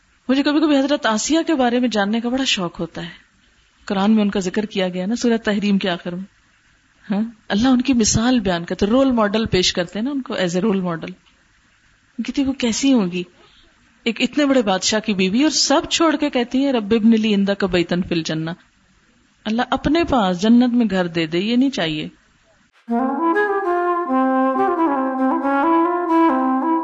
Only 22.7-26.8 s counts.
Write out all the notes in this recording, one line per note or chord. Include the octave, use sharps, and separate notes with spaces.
A#3
C4
C#4
E4
G#4
G4
F4
C4
G4
F4
E4
C#4
C4
C4
E4
C#4
E4
F4
E4
C4
E4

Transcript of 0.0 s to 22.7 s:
مجھے کبھی کبھی حضرت آسیہ کے بارے میں جاننے کا بڑا شوق ہوتا ہے۔ قرآن میں ان کا ذکر کیا گیا نا سورت تحریم کے آخر میں۔ ہاں؟ اللہ ان کی مثال بیان کرتے رول ماڈل پیش کرتے ہیں نا ان کو ایز اے رول ماڈل کہتی وہ کیسی ہوگی۔ ایک اتنے بڑے بادشاہ کی بیوی اور سب چھوڑ کے کہتی ہیں، رب ابن لی اندہ کا بیتن فل جنہ اللہ اپنے پاس جنت میں گھر دے دے، یہ نہیں چاہیے۔